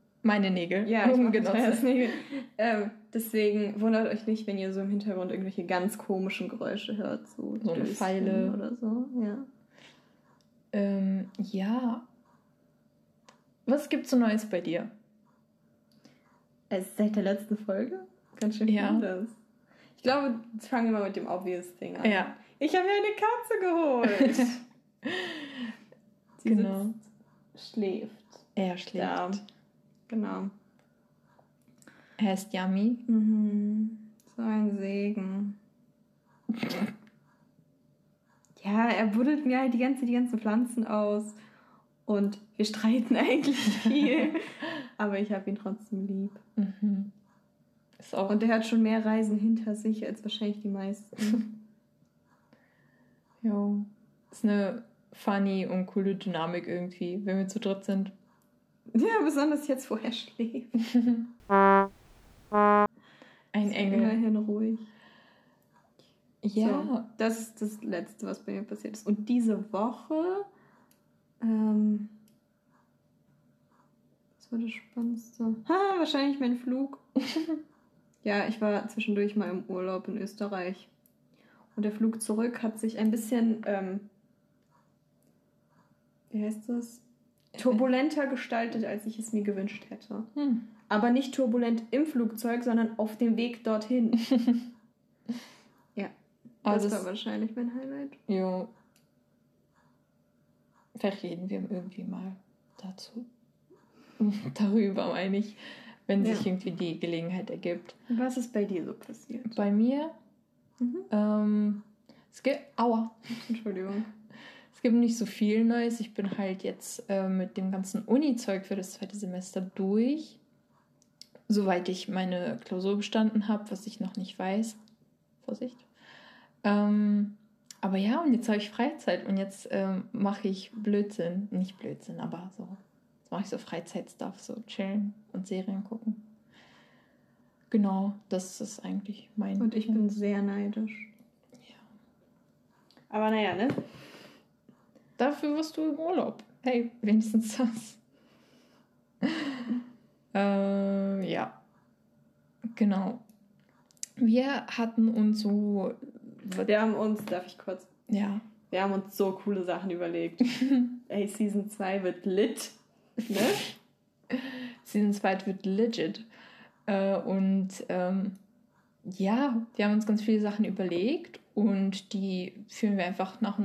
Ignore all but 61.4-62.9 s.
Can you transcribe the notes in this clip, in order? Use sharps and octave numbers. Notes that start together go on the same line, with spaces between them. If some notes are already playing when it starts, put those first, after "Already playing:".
G3
G#3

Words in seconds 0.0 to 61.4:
Meine Nägel. Ja, ich mache. Nägel. Ähm, deswegen wundert euch nicht, wenn ihr so im Hintergrund irgendwelche ganz komischen Geräusche hört. So, so eine Pfeile. Oder so, ja. Ähm, ja. Was gibt's so Neues bei dir? Es seit der letzten Folge? Ganz schön ja. das. Ich glaube, jetzt fangen wir mal mit dem obvious Thing an. Ja. Ich habe mir eine Katze geholt. Sie genau. schläft. Er schläft. Ja. Genau. Er ist yummy. Mhm. So ein Segen. ja, er buddelt mir halt die, ganze, die ganzen Pflanzen aus. Und wir streiten eigentlich viel. aber ich habe ihn trotzdem lieb. Mhm. Ist auch und er hat schon mehr Reisen hinter sich als wahrscheinlich die meisten. jo. Ist eine funny und coole Dynamik irgendwie, wenn wir zu dritt sind. Ja, besonders jetzt, wo er schläft.